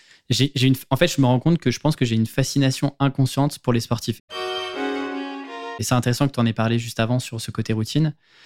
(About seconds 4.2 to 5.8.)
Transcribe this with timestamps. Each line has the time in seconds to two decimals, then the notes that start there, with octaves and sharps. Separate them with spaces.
4.32 F#4 A#4 D#5 D6 E6 G6
4.74 C#4 D#4 F#4 G#4 C5 F#5
5.09 C#4 G4
5.47 F4 A#4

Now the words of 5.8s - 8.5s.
Et c'est intéressant que tu en aies parlé juste avant sur ce côté routine.